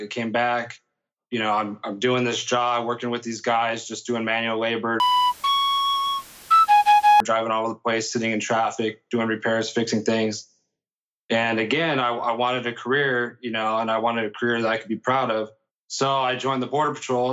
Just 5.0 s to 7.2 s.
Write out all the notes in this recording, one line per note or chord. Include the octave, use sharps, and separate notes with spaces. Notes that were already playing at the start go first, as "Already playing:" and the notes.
Already playing: B5
C#6
E6
G#5
G#5
G#5